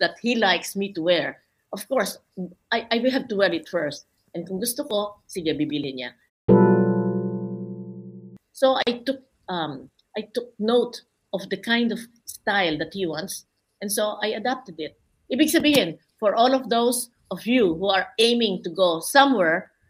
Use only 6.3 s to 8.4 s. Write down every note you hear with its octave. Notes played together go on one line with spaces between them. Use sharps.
B2 F#3 G3 F4 A4 B4